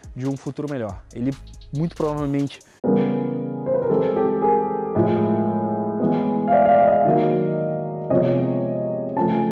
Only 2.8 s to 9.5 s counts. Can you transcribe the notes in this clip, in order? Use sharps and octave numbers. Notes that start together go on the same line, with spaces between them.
C#3 E3 G3 B3 G#4 A#4
C5
B4
A#4
E3 G#3 C4 G4 A4
G4 A4
G#4 A#4
A2 F3 G#3
E3 G#3 B3
F5
D5 E5
F5
D5 E5
E5
D#5 F5
D#3 F#3 A#3
C3 F3 G#3 B3 C#5 D#5
C#3 F3 A3 A5
G#5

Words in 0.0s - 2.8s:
de um futuro melhor. Ele muito provavelmente